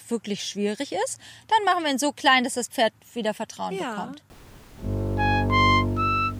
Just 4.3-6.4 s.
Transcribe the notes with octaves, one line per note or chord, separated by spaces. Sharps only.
G1
G#5
C6
E6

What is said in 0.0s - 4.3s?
auch wirklich schwierig ist, dann machen wir ihn so klein, dass das Pferd wieder Vertrauen bekommt.